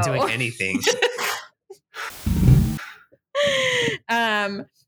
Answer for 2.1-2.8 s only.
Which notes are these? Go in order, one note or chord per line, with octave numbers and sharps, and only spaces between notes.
F#3
F3
B2
D3
D#3